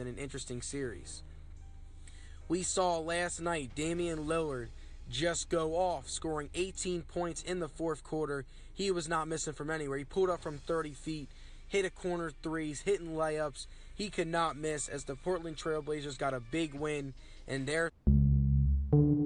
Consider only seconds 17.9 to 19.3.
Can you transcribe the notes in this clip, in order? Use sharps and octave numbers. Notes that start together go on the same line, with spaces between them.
C#2
D3